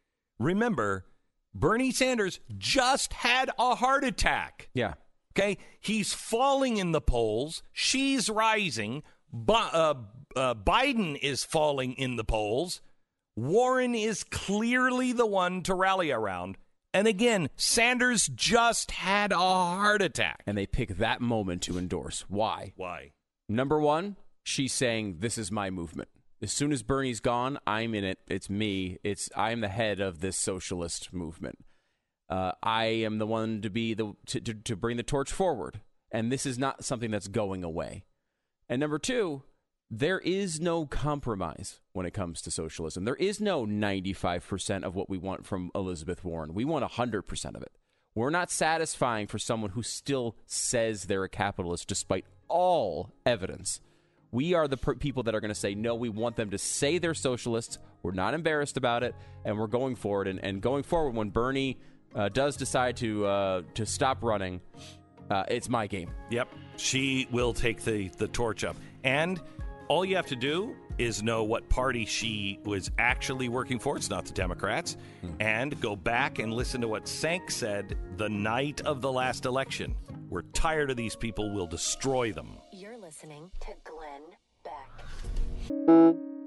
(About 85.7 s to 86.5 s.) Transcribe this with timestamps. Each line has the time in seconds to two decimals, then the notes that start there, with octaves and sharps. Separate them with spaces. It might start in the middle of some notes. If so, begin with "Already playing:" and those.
Already playing: C#4 D#4
85.87 E3